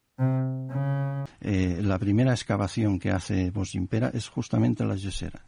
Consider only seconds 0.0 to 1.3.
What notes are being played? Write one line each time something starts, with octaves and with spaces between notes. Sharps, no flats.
C3
C#3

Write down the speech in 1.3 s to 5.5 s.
eh, la primera excavación que hace Borgimpera es justamente la Yesera.